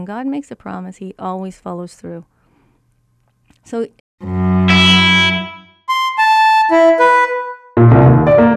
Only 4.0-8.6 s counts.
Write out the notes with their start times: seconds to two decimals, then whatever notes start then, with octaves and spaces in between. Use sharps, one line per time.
4.24 F#2
4.70 E4
5.89 C6
6.18 A5
6.71 E4
6.99 B4
7.77 A#2
7.91 C2
8.06 D#2
8.27 D5
8.38 A#3